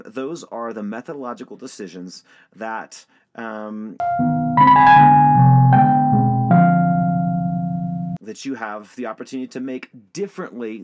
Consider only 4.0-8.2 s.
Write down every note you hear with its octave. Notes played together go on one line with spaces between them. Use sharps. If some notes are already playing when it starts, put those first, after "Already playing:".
Already playing: F5
D#3 B3
D3 G#3 C4 B5
B5
G#5
G#5
D3 G#3 B3
C3 F3 B3
D3 G#3 B3 G5
B2 G#3 C4
D3 F3 C4 F5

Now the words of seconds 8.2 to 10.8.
that you have the opportunity to make differently